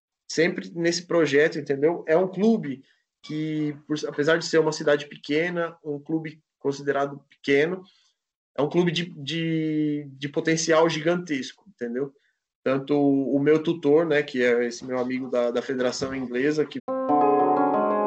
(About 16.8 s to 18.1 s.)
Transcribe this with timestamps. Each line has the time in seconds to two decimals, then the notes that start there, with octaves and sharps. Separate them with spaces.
16.88 C4
17.09 D3
17.21 G#4
17.39 F#3
17.56 C#4
17.74 G#3
17.90 C5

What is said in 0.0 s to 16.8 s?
sempre nesse projeto, entendeu? É um clube que, apesar de ser uma cidade pequena, um clube considerado pequeno, é um clube de, de, de potencial gigantesco, entendeu? Tanto o meu tutor, né, que é esse meu amigo da, da Federação Inglesa, que